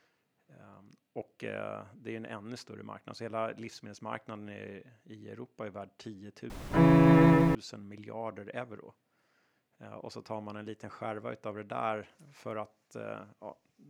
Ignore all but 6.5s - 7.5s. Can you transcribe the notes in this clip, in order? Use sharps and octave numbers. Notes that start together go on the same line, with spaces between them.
C#3 E3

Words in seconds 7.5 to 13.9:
000 miljarder euro. Eh, och så tar man en liten skärva utav det där för att eh, ja,